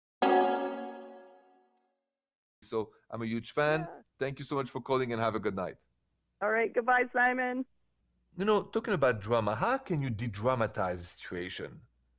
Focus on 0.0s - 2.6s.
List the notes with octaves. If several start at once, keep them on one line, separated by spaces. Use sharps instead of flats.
A#3 C#4 F#4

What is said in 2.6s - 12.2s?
So I'm a huge fan. Yeah. Thank you so much for calling and have a good night. All right. Goodbye, Simon. You know, talking about drama, how can you de dramatize a situation?